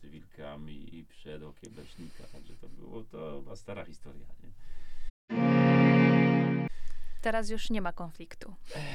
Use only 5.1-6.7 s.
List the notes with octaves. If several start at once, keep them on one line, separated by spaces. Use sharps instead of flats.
C#3 F3 A#3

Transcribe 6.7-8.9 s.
Teraz już nie ma konfliktu.